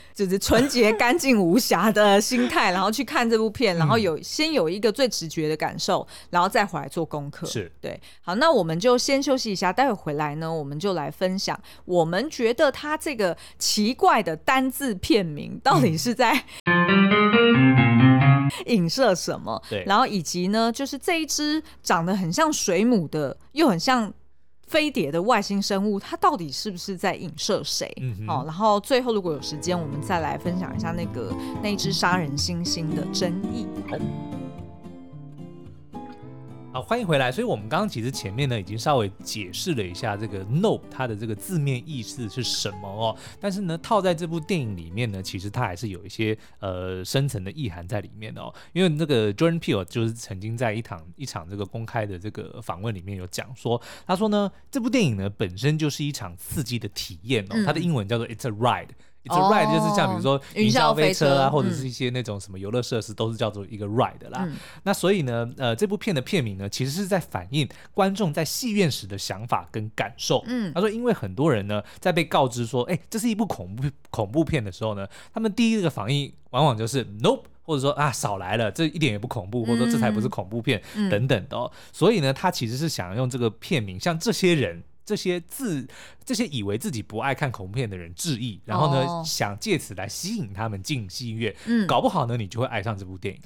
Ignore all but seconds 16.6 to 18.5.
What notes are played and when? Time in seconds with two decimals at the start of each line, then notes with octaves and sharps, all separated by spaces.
16.67 F3
16.88 G3
17.11 G#3
17.33 A#3
17.54 C3
17.78 A#2
18.00 C3
18.21 C#3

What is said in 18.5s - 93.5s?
影射什么？对，然后以及呢，就是这一只长得很像水母的，又很像飞碟的外星生物，它到底是不是在影射谁？嗯，哦，然后最后如果有时间，我们再来分享一下那个那一只杀人猩猩的争议。好。好，欢迎回来。所以，我们刚刚其实前面呢，已经稍微解释了一下这个 “nope” 它的这个字面意思是什么哦。但是呢，套在这部电影里面呢，其实它还是有一些呃深层的意涵在里面的哦。因为那个 Jordan Peele 就是曾经在一场一场这个公开的这个访问里面有讲说，他说呢，这部电影呢本身就是一场刺激的体验哦。它的英文叫做 “It's a ride”。It's a ride，就是像比如说云霄飞车啊，或者是一些那种什么游乐设施，都是叫做一个 ride 啦。嗯、那所以呢，呃，这部片的片名呢，其实是在反映观众在戏院时的想法跟感受。嗯，他说，因为很多人呢，在被告知说，哎，这是一部恐怖恐怖片的时候呢，他们第一个反应往往就是 nope，或者说啊，少来了，这一点也不恐怖，或者说这才不是恐怖片、嗯、等等的、哦。所以呢，他其实是想用这个片名，像这些人。这些自这些以为自己不爱看恐怖片的人致意，然后呢，哦、想借此来吸引他们进戏院，嗯，搞不好呢，你就会爱上这部电影。